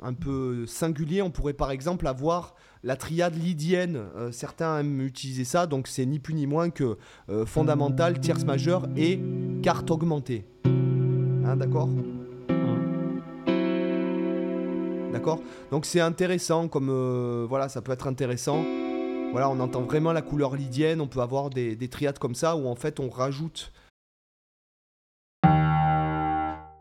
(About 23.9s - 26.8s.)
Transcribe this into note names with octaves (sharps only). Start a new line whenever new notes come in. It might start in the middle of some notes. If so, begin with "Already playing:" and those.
D#2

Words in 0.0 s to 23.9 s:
singuliers, on pourrait par exemple avoir la triade lydienne. certains aiment utiliser ça, donc c'est ni plus ni moins que fondamental, tierce majeure et carte augmentée. Hein, D'accord? D'accord Donc c'est intéressant, comme euh, voilà, ça peut être intéressant voilà, on entend vraiment la couleur lydienne. On peut avoir des, triades comme ça où en fait on rajoute